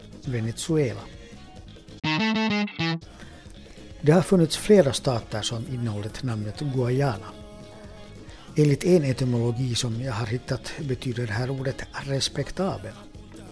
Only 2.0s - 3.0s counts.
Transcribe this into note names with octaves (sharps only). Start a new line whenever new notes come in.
D#3
A3
A3
G#3
E3